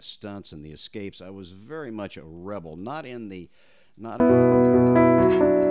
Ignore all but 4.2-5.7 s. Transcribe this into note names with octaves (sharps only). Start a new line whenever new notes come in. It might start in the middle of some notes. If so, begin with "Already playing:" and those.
Already playing: B3 E4
B2
B3
B2
E4
F#3
D4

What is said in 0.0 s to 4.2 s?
stunts and the escapes, I was very much a rebel. Not in the not